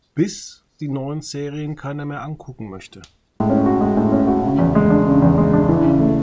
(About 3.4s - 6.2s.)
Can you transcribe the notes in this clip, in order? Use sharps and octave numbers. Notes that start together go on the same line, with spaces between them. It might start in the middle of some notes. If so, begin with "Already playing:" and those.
Already playing: A2 G#3
C#4
F#4
G#3
A2
C#4
F#4
C#3
E2
G#3
D4
C#3
E2
G#3
D4
E3
C#3
A3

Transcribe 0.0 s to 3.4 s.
bis die neuen Serien keiner mehr angucken möchte.